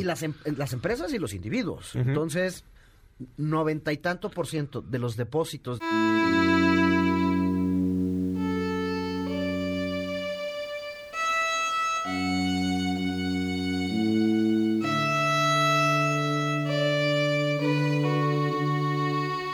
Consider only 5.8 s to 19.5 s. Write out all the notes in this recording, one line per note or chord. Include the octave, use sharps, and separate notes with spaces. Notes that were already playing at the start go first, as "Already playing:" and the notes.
Already playing: E4
A2
F#2
F#2 A4
D5
E5
F#2 F#5
F#2 F#5
A2
D3 E5
D5
D3 B4
F#4
D3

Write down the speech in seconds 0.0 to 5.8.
Y las, em- las empresas y los individuos. Entonces, noventa y tanto por ciento de los depósitos